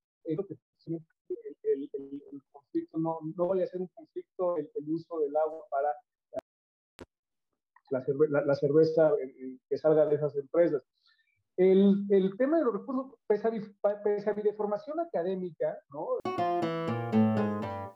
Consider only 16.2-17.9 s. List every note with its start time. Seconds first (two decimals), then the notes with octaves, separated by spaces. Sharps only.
16.25 F#4
16.38 F3 F4
16.62 E3 E4
16.87 A#2 A#3
17.12 A2 A3
17.37 G#2 G#3
17.62 G2 G3